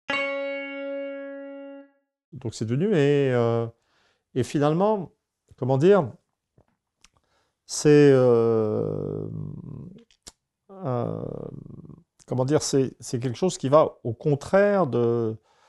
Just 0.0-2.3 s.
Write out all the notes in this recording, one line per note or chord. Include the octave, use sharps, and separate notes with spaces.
C#4 C#5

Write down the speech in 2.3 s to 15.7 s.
Donc c'est devenu, et, et finalement, comment dire, c'est euh, euh, comment dire, c'est quelque chose qui va au contraire de,